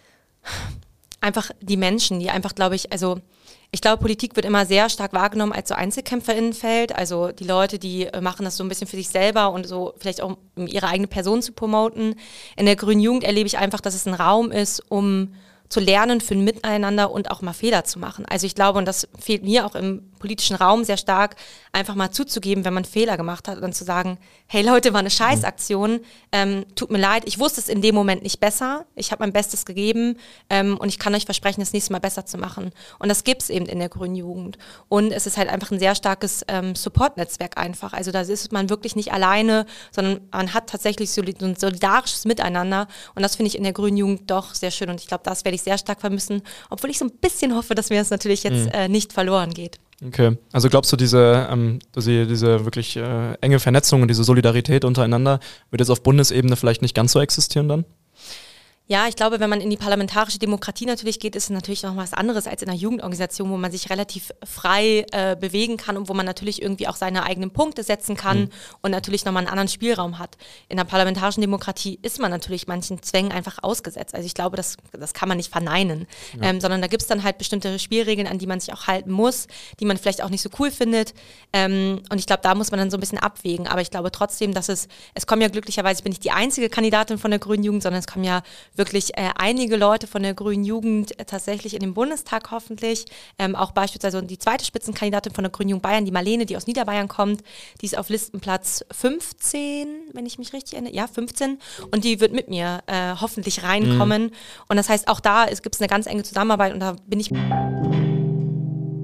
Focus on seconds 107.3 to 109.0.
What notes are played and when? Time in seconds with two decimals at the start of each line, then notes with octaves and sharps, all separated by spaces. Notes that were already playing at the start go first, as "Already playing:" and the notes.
Already playing: C3 G3
107.51 G5
107.80 C3 D#3 G3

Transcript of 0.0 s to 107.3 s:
Einfach die Menschen, die einfach, glaube ich, also ich glaube, Politik wird immer sehr stark wahrgenommen als so Einzelkämpferinnenfeld. Also die Leute, die äh, machen das so ein bisschen für sich selber und so vielleicht auch um ihre eigene Person zu promoten. In der grünen Jugend erlebe ich einfach, dass es ein Raum ist, um zu lernen für ein Miteinander und auch mal Fehler zu machen. Also ich glaube, und das fehlt mir auch im politischen Raum sehr stark, einfach mal zuzugeben, wenn man Fehler gemacht hat und dann zu sagen, hey Leute, war eine Scheißaktion, ähm, tut mir leid, ich wusste es in dem Moment nicht besser, ich habe mein Bestes gegeben ähm, und ich kann euch versprechen, das nächste Mal besser zu machen. Und das gibt's eben in der grünen Jugend. Und es ist halt einfach ein sehr starkes ähm, Support-Netzwerk einfach. Also da ist man wirklich nicht alleine, sondern man hat tatsächlich so ein solidarisches Miteinander und das finde ich in der grünen Jugend doch sehr schön und ich glaube, das werde ich sehr stark vermissen, obwohl ich so ein bisschen hoffe, dass mir das natürlich jetzt mhm. äh, nicht verloren geht. Okay, also glaubst du, diese, ähm, diese, diese wirklich äh, enge Vernetzung und diese Solidarität untereinander wird jetzt auf Bundesebene vielleicht nicht ganz so existieren dann? Ja, ich glaube, wenn man in die parlamentarische Demokratie natürlich geht, ist es natürlich noch was anderes als in einer Jugendorganisation, wo man sich relativ frei äh, bewegen kann und wo man natürlich irgendwie auch seine eigenen Punkte setzen kann mhm. und natürlich nochmal einen anderen Spielraum hat. In der parlamentarischen Demokratie ist man natürlich manchen Zwängen einfach ausgesetzt. Also ich glaube, das, das kann man nicht verneinen, ja. ähm, sondern da gibt es dann halt bestimmte Spielregeln, an die man sich auch halten muss, die man vielleicht auch nicht so cool findet. Ähm, und ich glaube, da muss man dann so ein bisschen abwägen. Aber ich glaube trotzdem, dass es, es kommen ja glücklicherweise, ich bin nicht die einzige Kandidatin von der Grünen Jugend, sondern es kommen ja wirklich äh, einige Leute von der Grünen Jugend äh, tatsächlich in den Bundestag hoffentlich. Ähm, auch beispielsweise die zweite Spitzenkandidatin von der Grünen Jugend Bayern, die Marlene, die aus Niederbayern kommt, die ist auf Listenplatz 15, wenn ich mich richtig erinnere. Ja, 15. Und die wird mit mir äh, hoffentlich reinkommen. Mhm. Und das heißt, auch da gibt es eine ganz enge Zusammenarbeit und da bin ich